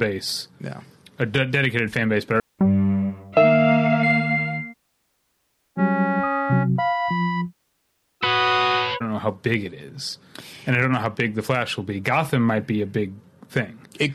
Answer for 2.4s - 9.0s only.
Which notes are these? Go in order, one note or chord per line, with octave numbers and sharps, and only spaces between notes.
G2 G3
D#3 A#3 E5 F5
C7
F#3 G3 C#4
D#6
C3 F#3
F5 B5
F3
F#4 A4 B4 C#5 D#6